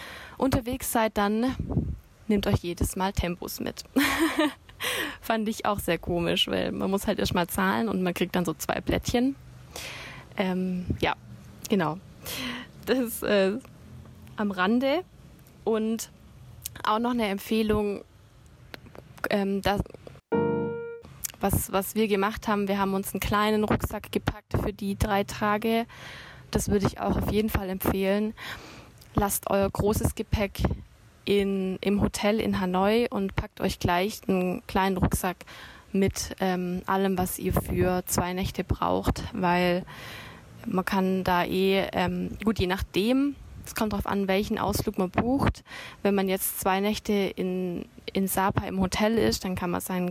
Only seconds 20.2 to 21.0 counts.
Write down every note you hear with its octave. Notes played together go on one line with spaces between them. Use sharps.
G2 D3 F3 A3 A#4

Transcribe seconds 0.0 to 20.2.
unterwegs seid, dann nehmt euch jedes Mal Tempos mit. Fand ich auch sehr komisch, weil man muss halt erstmal zahlen und man kriegt dann so zwei Blättchen ähm, ja, genau. Das äh, am Rande. Und auch noch eine Empfehlung, ähm, das,